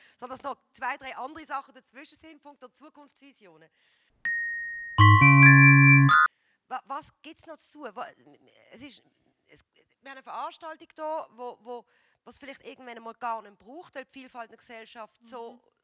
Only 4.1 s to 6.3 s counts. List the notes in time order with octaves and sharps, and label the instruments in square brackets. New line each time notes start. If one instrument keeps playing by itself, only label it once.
[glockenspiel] A#6
[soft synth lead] G#2 [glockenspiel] C6 C#6 B6
[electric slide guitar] C#3 [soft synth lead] D7
[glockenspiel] G#6 A6
D#6 F6 F#6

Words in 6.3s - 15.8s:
Wa- Was gibt es noch zu tun? Es ist, es, wir haben eine Veranstaltung hier, wo, wo was vielleicht irgendwann einmal gar nicht braucht, weil die Vielfalt in der Gesellschaft so,